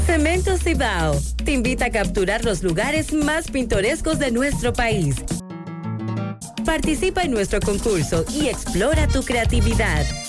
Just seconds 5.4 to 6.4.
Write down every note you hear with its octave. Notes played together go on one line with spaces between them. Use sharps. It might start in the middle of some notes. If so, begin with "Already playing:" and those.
Already playing: F#3
E3
E3
A2
A2
F#3
E3 G3